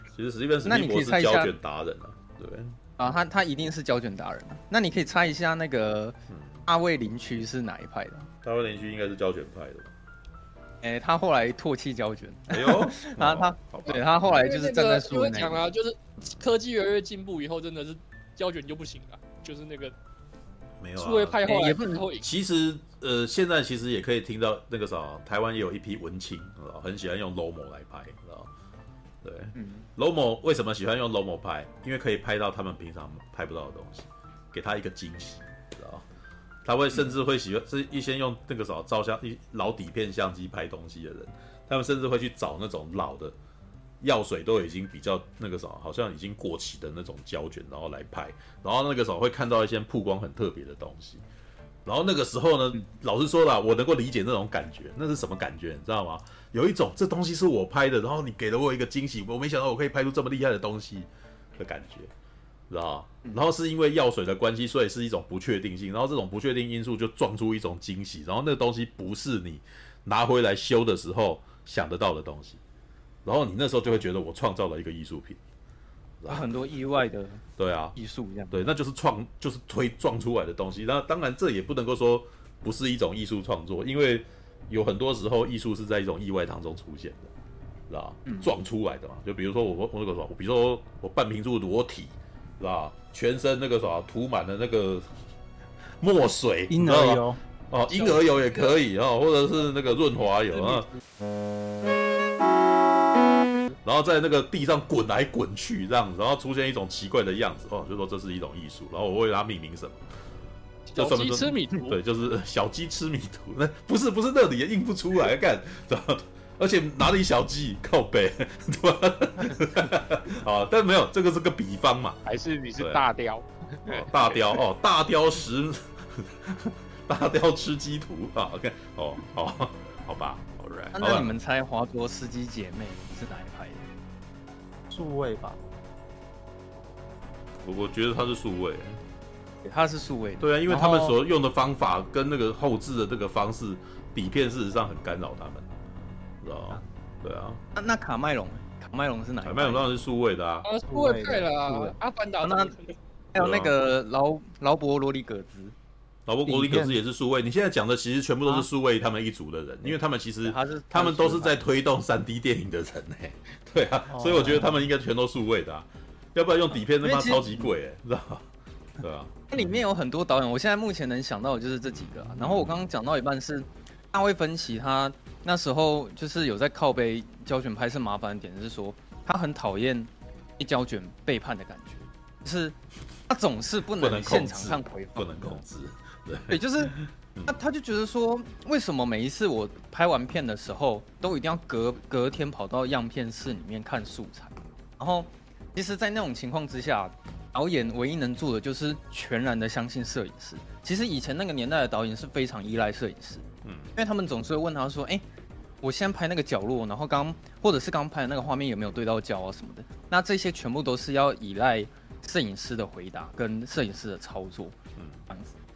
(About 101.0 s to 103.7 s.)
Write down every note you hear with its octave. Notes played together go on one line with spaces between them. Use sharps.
G#2
G#3 C#5
F#3 C#4 E4
B3